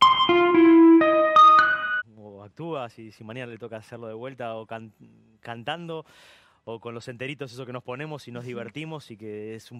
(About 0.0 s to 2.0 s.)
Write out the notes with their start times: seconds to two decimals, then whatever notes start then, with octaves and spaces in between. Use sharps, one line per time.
0.02 C6
0.29 F4
0.54 E4
1.01 D#5
1.36 D#6
1.59 F#6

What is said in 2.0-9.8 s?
o actúa, si, si mañana le toca hacerlo de vuelta, o can- cantando, o con los enteritos, eso que nos ponemos y nos divertimos y que es un